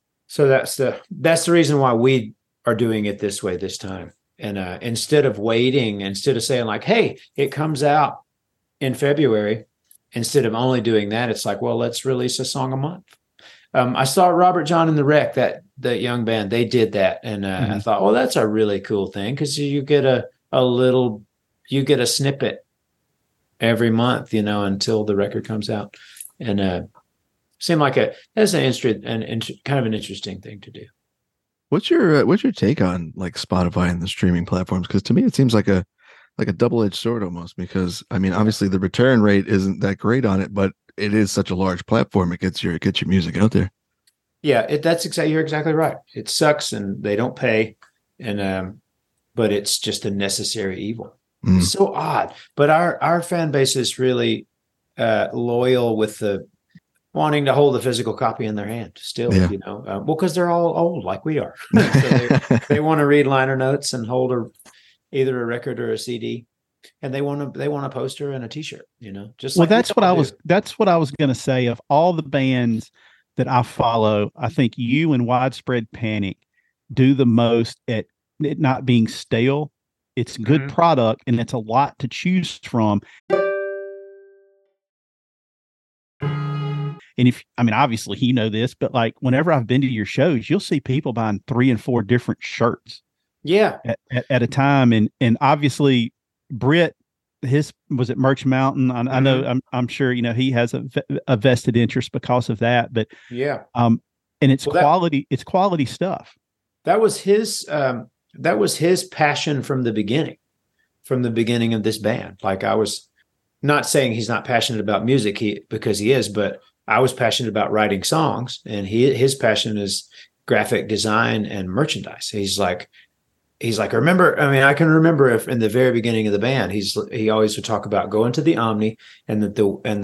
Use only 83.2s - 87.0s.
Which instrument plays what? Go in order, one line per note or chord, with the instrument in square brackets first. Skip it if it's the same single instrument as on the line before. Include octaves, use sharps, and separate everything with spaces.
[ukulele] G4 D5
[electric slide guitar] D3 F3 [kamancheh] G#4